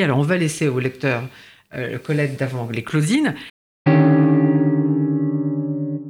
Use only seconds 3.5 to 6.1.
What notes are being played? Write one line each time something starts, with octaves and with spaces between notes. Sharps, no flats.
D3 D#3 C#4 G4